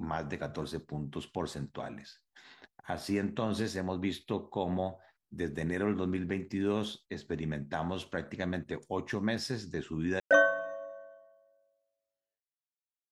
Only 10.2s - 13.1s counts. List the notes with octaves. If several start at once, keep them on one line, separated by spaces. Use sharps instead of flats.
C#5 E5 C#6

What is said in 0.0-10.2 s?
más de 14 puntos porcentuales. Así entonces hemos visto cómo desde enero del 2022 experimentamos prácticamente ocho meses de subida